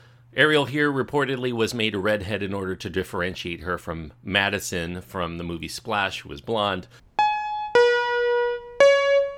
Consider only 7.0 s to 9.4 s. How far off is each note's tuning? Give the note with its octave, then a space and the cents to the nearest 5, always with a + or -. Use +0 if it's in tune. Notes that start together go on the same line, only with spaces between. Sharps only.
G#5 +25
B4 -45
C#5 +15